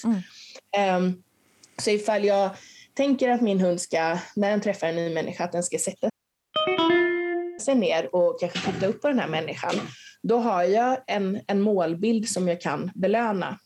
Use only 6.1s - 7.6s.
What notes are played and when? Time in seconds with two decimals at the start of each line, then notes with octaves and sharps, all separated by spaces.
6.56 D#5
6.67 F#4
6.78 E4
6.90 F4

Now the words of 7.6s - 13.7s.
sig ner och kanske titta upp på den här människan, då har jag en, en målbild som jag kan belöna.